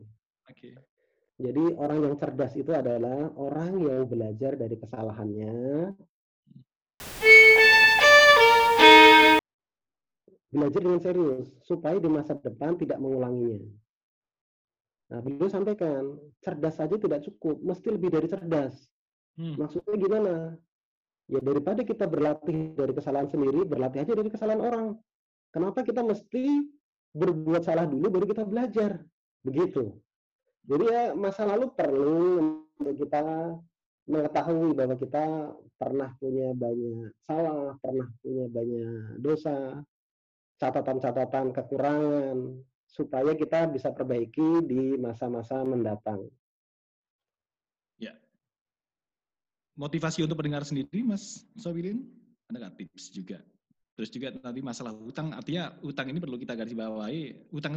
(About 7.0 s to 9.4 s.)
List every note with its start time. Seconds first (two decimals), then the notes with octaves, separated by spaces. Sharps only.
7.22 A4 C#7
7.58 A5
8.01 D5
8.38 A#4
8.77 D#4 A4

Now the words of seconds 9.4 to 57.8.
belajar dengan serius supaya di masa depan tidak mengulanginya. Nah, beliau sampaikan, cerdas saja tidak cukup, mesti lebih dari cerdas. Hmm. Maksudnya gimana? Ya daripada kita berlatih dari kesalahan sendiri, berlatih aja dari kesalahan orang. Kenapa kita mesti berbuat salah dulu baru kita belajar? Begitu. Jadi ya masa lalu perlu untuk kita mengetahui bahwa kita pernah punya banyak salah, pernah punya banyak dosa, catatan-catatan kekurangan, supaya kita bisa perbaiki di masa-masa mendatang. Ya. Motivasi untuk pendengar sendiri, Mas Sobirin? Ada nggak tips juga? Terus juga tadi masalah utang, artinya utang ini perlu kita garis bawahi. Utang